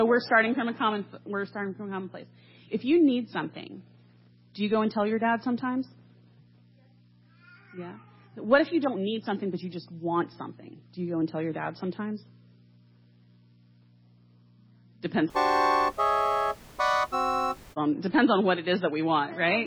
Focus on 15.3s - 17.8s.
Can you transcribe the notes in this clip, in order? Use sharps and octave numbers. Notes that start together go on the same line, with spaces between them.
D4 F#4 G4 C5 A5 C#6
G#4 C#5 D#5 E5
D5 D#5 F#5 B5 C#6 D#6
C4 F#4 E6